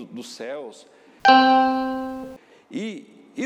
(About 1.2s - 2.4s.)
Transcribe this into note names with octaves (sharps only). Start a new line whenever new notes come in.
C4 G5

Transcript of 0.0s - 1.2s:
dos céus